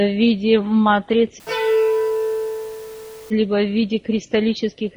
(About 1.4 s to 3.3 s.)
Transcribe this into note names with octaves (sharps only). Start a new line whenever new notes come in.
A3 A4 B4